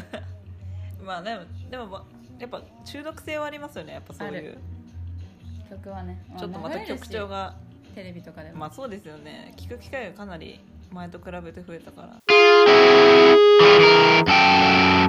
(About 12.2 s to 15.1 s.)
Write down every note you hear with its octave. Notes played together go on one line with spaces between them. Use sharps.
F4 G#4
C4 E4 F#4
E3 G3 F4
E3 A#4
F#2 A4 G5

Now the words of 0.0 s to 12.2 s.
んまあでもでもまやっぱ中毒性はありますよね。やっぱそういう。曲はね。ちょっとまた曲調がが。テレビとかでも、まあそうですよね。聞く機会がかなり前と比べて増えたから。